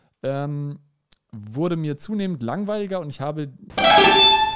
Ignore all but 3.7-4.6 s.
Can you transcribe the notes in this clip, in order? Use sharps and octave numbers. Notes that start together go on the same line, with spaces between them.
G5
E5
G#5
G4
A5